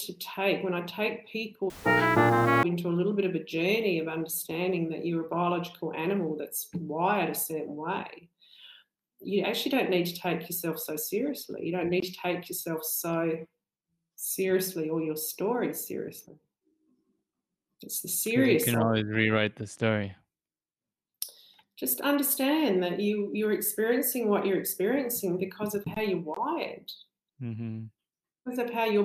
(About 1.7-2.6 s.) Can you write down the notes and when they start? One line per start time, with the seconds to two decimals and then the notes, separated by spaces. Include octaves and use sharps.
1.86 B1 A#4
2.01 E4
2.16 A#2 D4
2.31 C4
2.46 C#4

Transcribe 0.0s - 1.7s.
to take, when I take people